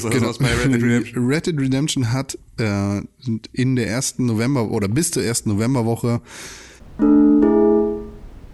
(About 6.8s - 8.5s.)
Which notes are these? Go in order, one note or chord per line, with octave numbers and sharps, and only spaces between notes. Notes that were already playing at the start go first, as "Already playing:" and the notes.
A3 D4 A4
A3 E4 G#4